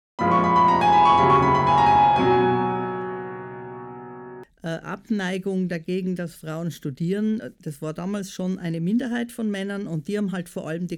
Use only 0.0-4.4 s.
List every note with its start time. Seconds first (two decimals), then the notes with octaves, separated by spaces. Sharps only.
0.19 A#2 F3 G#3 B5
0.31 C#6
0.44 B5
0.56 B5
0.68 A#5
0.81 G#5
0.93 B5
1.05 C#6
1.18 D#2 C#3 F#3 B5
1.30 C#6
1.42 B5
1.55 B5
1.67 G#5
1.78 A#5
1.86 G#5
2.16 B2 F#3 G#5